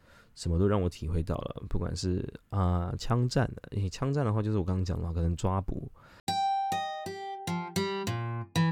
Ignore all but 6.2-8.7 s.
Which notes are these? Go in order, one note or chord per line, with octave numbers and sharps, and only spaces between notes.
G5
D#5
G4
F3
G3
A#2
E3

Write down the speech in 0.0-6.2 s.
什么都让我体会到了。不管是啊枪战的，因为枪战的话，就是我刚刚讲的话，可能抓捕